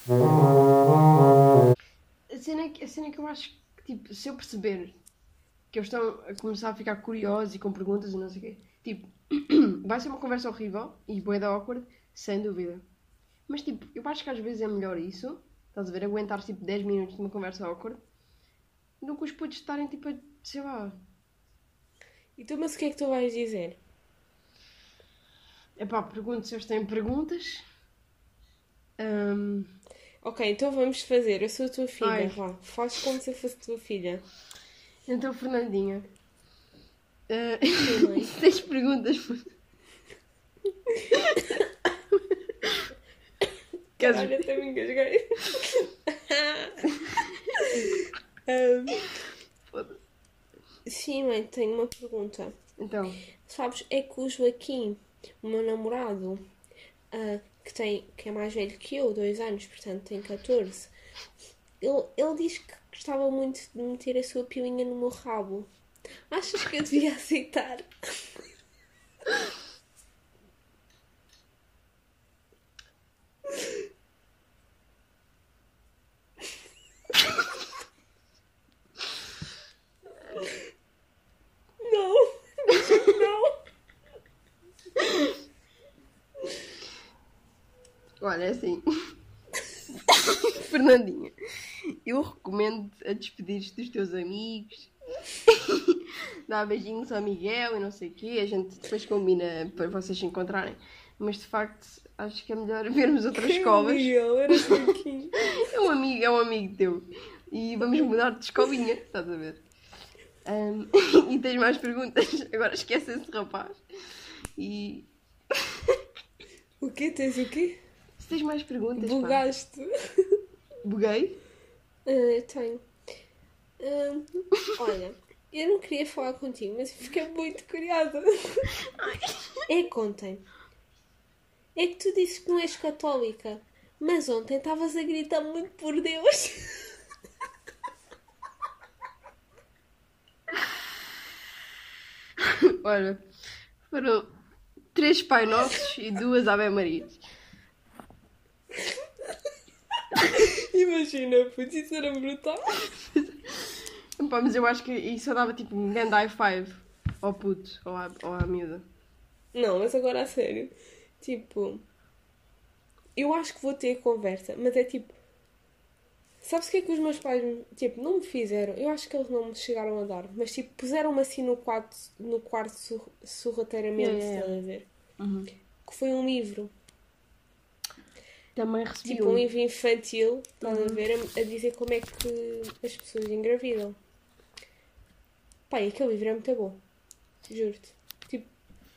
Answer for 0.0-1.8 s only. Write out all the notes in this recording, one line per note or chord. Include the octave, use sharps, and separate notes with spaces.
B2
D#3
C#3
C#3
D#3
C#3
C#3
B2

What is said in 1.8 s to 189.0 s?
A cena, é que- a cena é que eu acho que, tipo, se eu perceber que eles estão a começar a ficar curiosos e com perguntas e não sei o quê, tipo, vai ser uma conversa horrível e boa da awkward, sem dúvida. Mas, tipo, eu acho que às vezes é melhor isso, estás a ver, aguentar, tipo, 10 minutos de uma conversa awkward, do que os putos estarem, tipo, a, sei lá, E tu, mas o que é que tu vais dizer? epá, pergunto se eles têm perguntas. Ahm, Ok, então vamos fazer. Eu sou a tua filha. Ai. Vá, faz como se eu fosse tua filha. então, Fernandinha, se tens perguntas... Queres Olha, até me engasguei. Ahm, Foda-se. Sim, mãe, tenho uma pergunta. Então, Sabes, é que o Joaquim, o meu namorado, ah, que, tem, que é mais velho que eu, dois anos, portanto tem 14, ele, ele diz que gostava muito de meter a sua pilinha no meu rabo. Achas que eu devia aceitar? Não, não. Olha, é assim. Fernandinha, eu recomendo a despedir-te dos teus amigos. Dá beijinhos ao Miguel e não sei o quê. A gente depois combina para vocês se encontrarem. Mas de facto, acho que é melhor vermos outras escolas. Miguel, era. É um amigo, é um amigo teu. E vamos mudar de escolinha, estás a ver? Ahm, e tens mais perguntas? Agora esquece esse rapaz. E. O quê? Tens o quê? Se tens mais perguntas. pá. Bugaste. Buguei? Ah, tenho. Ah, olha, eu não queria falar contigo, mas fiquei muito curiosa. É, contem. É que tu dizes que não és católica, mas ontem estavas a gritar muito por Deus. Olha, foram três Pai Nossos e duas Ave Marias. Imagina, putz, isso era brutal. Pá, mas eu acho que isso dava tipo um grande high five ao puto ou à, ou à miúda. Não, mas agora a sério. Tipo, eu acho que vou ter conversa, mas é tipo. Sabes o que é que os meus pais, tipo, não me fizeram? Eu acho que eles não me chegaram a dar, mas tipo, puseram-me assim no quarto, no quarto sur- sorrateiramente, Yeah, yeah, estás a ver? Que foi um livro, Também recebi tipo, um livro infantil, estás a ver? A, a dizer como é que as pessoas engravidam. Pá, e aquele livro é muito bom, juro-te. Tipo,